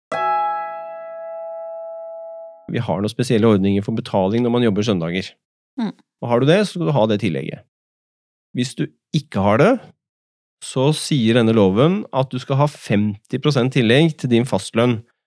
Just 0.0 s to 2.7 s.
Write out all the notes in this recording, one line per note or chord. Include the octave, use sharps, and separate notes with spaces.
E5 G#5